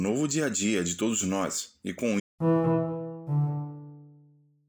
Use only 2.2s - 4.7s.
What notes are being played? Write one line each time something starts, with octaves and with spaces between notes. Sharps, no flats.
E3
D3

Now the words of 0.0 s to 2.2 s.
novo dia a dia de todos nós e com